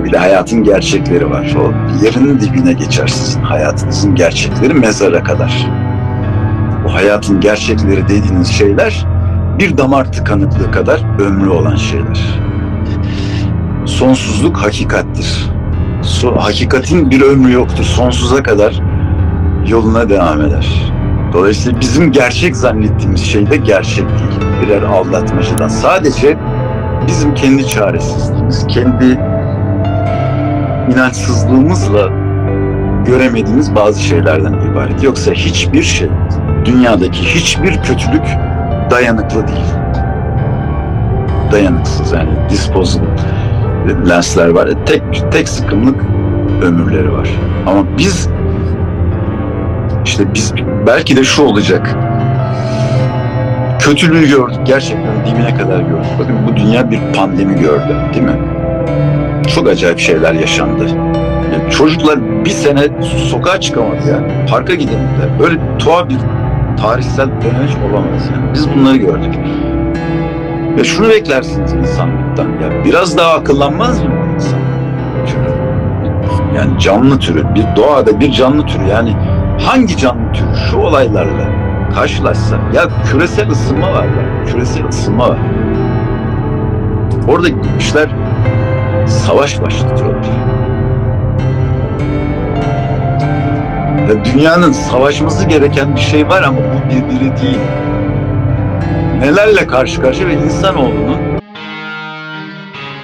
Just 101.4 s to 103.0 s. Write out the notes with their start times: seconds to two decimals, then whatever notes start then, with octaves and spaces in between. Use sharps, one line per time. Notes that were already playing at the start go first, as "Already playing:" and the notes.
Already playing: G#3
101.55 D#3
102.35 G3
102.75 C#3 G#3